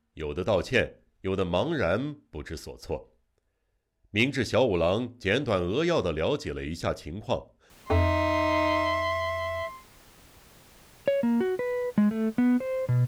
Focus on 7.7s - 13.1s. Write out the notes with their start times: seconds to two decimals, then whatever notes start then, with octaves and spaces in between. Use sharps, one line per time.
7.90 F2 D#4 E5 C6
11.08 C#5
11.23 A#3
11.41 F#4
11.59 B4
11.98 G#3
12.11 A3
12.38 B3
12.60 C5
12.89 B2